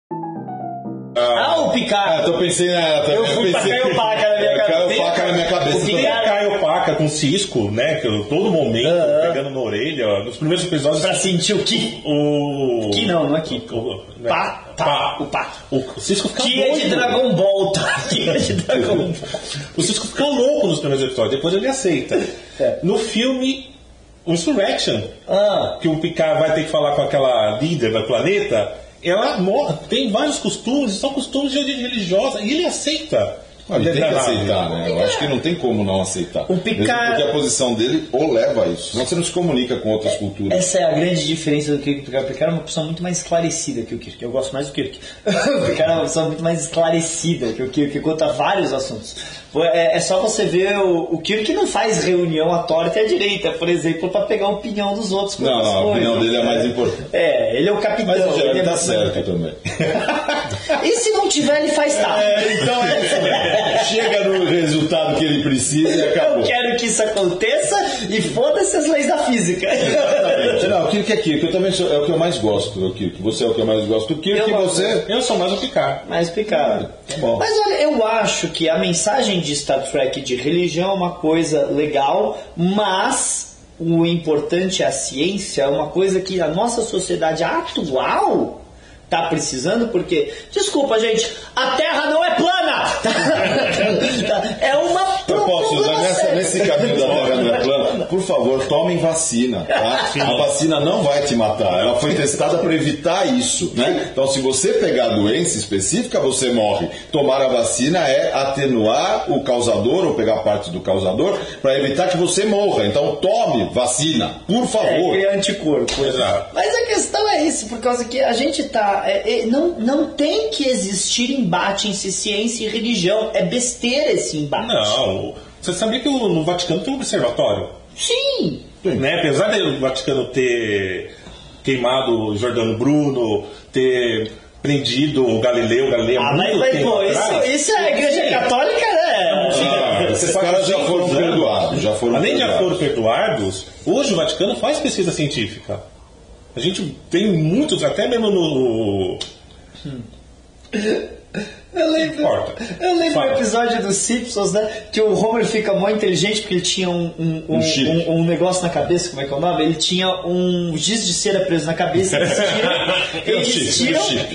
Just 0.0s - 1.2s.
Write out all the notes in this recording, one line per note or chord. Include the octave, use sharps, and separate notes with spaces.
E3 A5
G#5
C2 G5
F#5
C2 F5
C2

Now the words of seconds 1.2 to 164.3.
a- Ah, o Picard! Ah, tô pensando, ah, Eu fui pra pensei, Caio Paca na minha cabeça. Caio Paca na minha cabeça. O também. Tem a Caio Paca com Cisco, né? Que eu- todo momento Aham. pegando na orelha. Nos primeiros episódios. Pra sentir o que? O. Que não, não é que. O, né, Pá, pá, o pá. O, Cisco fica Que é de. Dragon Ball, tá? Que é de Dragon Ball. O Cisco fica louco nos primeiros episódios, depois ele aceita. É. No filme o Insurrection, Ah, que o Picard vai ter que falar com aquela líder do planeta, ela morre, tem vários costumes, são costumes de origem religiosa, e ele aceita. Ah, Ele tem que aceitar, né? Eu acho que não tem como não aceitar. O Picard- Porque a posição dele o leva a isso. Senão você não se comunica com outras culturas. essa é a grande diferença do Kirk. Porque o Picard é uma pessoa muito mais esclarecida que o Kirk. Eu gosto mais do Kirk. o Picard é uma pessoa muito mais esclarecida que o Kirk, que conta vários assuntos. É, é só você ver o, o Kirk não faz reunião à torta e à direita, por exemplo, para pegar a opinião dos outros. Não, não, a opinião dele é mais importante. É, ele é o capitão. Mas o ele Jeremy é tá certo também. E se não tiver, ele faz tá. então é, chega no resultado que ele precisa e Eu acabou. quero que isso aconteça e foda-se as leis da física. Exatamente. Não, o Kirk é Kirk. Eu também sou, é o que eu mais gosto do Kirk. Você é o que eu mais gosto do Kirk Eu e você. Eu sou mais o Picard. Mais picado. Tá bom. Mas olha, eu acho que a mensagem de Star Trek de religião é uma coisa legal, mas o importante é a ciência, é uma coisa que a nossa sociedade atual tá precisando, porque, desculpa, gente, a Terra não é plana! é uma Eu posso usar problema nessa, nesse esse caminho da Terra não é plana, por favor, tomem vacina, tá? A vacina não vai te matar. Ela foi testada para evitar isso, né? Então, se você pegar a doença específica, você morre. Tomar a vacina é atenuar o causador ou pegar parte do causador para evitar que você morra. Então, tome vacina, por É, favor. criar anticorpo. Exato. Mas a questão é isso, por causa que a gente tá. é, é, não, não tem que existir embate entre ciência e religião. É besteira esse embate. Não. Você sabia que no Vaticano tem um observatório? Sim! Né? Apesar do Vaticano ter queimado o Jordano Bruno, ter prendido o Galileu, o Galileu há Ah, mas, muito mas, pô, isso, isso é a igreja Sim. católica, né? Ah, esses caras já foram anos. perdoados, já foram Além de já foram perdoados, hoje o Vaticano faz pesquisa científica. A gente tem muitos, até mesmo no. Eu lembro, eu lembro Fala. episódio dos Simpsons, né? Que o Homer fica mó inteligente porque ele tinha um, um, um, Um um- um negócio na cabeça, como é que é o nome? Ele tinha um giz de cera preso na cabeça, eles tiram, eles chip, tiram o chip.